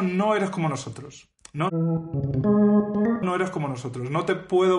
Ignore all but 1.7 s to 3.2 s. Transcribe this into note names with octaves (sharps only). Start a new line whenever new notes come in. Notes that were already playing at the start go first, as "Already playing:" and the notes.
Already playing: E3
C#3
C#3
C3
G#3
G#3
A#3